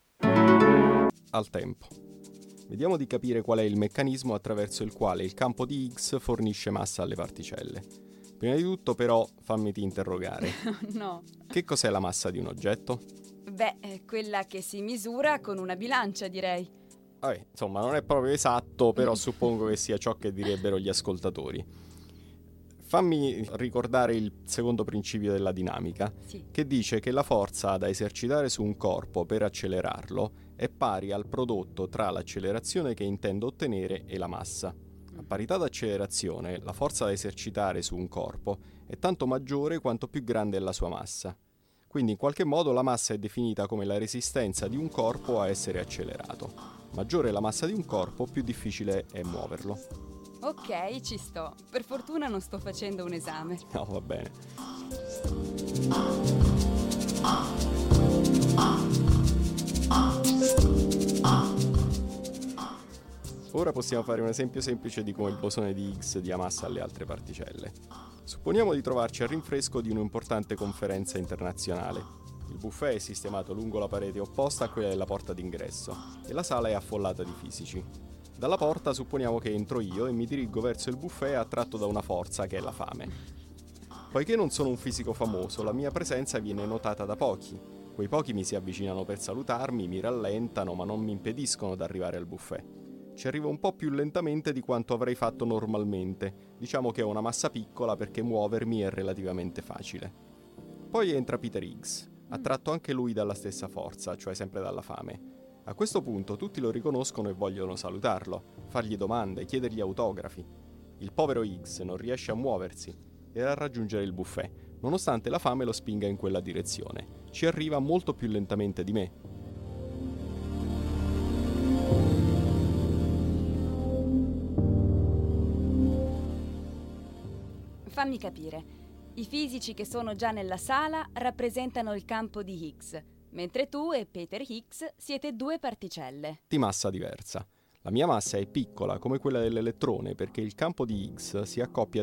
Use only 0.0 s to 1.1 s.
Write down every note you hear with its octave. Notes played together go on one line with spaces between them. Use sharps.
A2 F#3 A3 C#4
E4
F#4
C#2 C#3 G#3 A4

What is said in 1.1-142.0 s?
Al tempo. Vediamo di capire qual è il meccanismo attraverso il quale il campo di Higgs fornisce massa alle particelle. Prima di tutto però fammi interrogare. no. Che cos'è la massa di un oggetto? Beh, quella che si misura con una bilancia, direi. Vabbè, insomma, non è proprio esatto, però suppongo che sia ciò che direbbero gli ascoltatori. Fammi ricordare il secondo principio della dinamica, sì. che dice che la forza da esercitare su un corpo per accelerarlo è pari al prodotto tra l'accelerazione che intendo ottenere e la massa. A mm. parità d'accelerazione, la forza da esercitare su un corpo è tanto maggiore quanto più grande è la sua massa. Quindi in qualche modo la massa è definita come la resistenza di un corpo a essere accelerato. Maggiore è la massa di un corpo, più difficile è muoverlo. Ok, ci sto. Per fortuna non sto facendo un esame. No, va bene. Ora possiamo fare un esempio semplice di come il bosone di Higgs dia massa alle altre particelle. Supponiamo di trovarci al rinfresco di un'importante conferenza internazionale il buffet è sistemato lungo la parete opposta a quella della porta d'ingresso e la sala è affollata di fisici. Dalla porta supponiamo che entro io e mi dirigo verso il buffet attratto da una forza che è la fame. Poiché non sono un fisico famoso, la mia presenza viene notata da pochi. Quei pochi mi si avvicinano per salutarmi, mi rallentano, ma non mi impediscono di arrivare al buffet. Ci arrivo un po' più lentamente di quanto avrei fatto normalmente. Diciamo che ho una massa piccola perché muovermi è relativamente facile. Poi entra Peter Higgs, attratto anche lui dalla stessa forza, cioè sempre dalla fame. A questo punto tutti lo riconoscono e vogliono salutarlo, fargli domande, chiedergli autografi. Il povero Higgs non riesce a muoversi e a raggiungere il buffet, nonostante la fame lo spinga in quella direzione. Ci arriva molto più lentamente di me. Fammi capire. I fisici che sono già nella sala rappresentano il campo di Higgs, mentre tu e Peter Higgs siete due particelle. Di massa diversa. La mia massa è piccola come quella dell'elettrone perché il campo di Higgs si accoppia